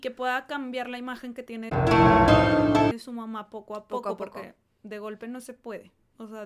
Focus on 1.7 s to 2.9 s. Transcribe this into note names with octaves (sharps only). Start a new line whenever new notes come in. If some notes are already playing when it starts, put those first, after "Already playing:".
F1 A#1
A3 E4
B1 C#5
A2 D4 D#4 C5 F6
E4 A4